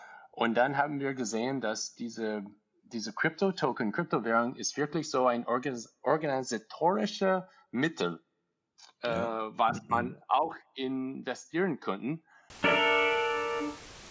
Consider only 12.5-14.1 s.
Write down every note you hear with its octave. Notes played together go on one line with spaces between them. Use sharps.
D4 A4 A#4 D5 E5